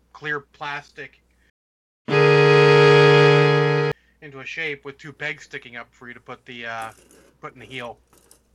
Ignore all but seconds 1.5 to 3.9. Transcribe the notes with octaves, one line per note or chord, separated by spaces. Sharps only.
D3 G#4 A#4